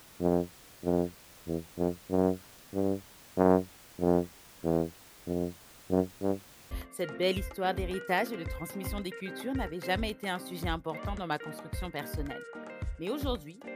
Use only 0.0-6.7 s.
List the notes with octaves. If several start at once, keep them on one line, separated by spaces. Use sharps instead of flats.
F2
F2
E2
F2
F#2
G2
F#2
F2
E2
F2
F#2
G2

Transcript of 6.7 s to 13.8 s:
Cette belle histoire d'héritage et de transmission des cultures n'avait jamais été un sujet important dans ma construction personnelle. Mais aujourd'hui,